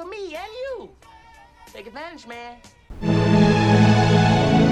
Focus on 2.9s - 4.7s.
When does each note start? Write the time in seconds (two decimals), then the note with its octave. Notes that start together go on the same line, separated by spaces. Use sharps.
2.99 A2 E3 G#3 A5
3.31 G#5
3.64 F#5
4.29 E2 C#3 E3 A3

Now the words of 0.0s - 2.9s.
me and you. Take advantage, man.